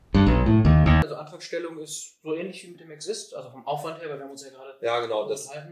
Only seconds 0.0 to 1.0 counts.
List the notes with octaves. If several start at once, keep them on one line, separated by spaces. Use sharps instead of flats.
G2
B1
A2
D#2
D#2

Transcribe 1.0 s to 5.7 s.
Also Antragstellung ist so ähnlich wie mit dem Exist, also vom Aufwand her, weil wir haben uns ja gerade Ja, genau. Das,